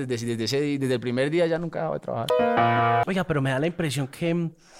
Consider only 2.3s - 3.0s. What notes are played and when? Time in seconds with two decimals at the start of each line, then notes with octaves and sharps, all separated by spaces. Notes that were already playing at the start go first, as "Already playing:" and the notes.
Already playing: B4 D#5
2.39 A#3
2.57 A#2
2.77 A#3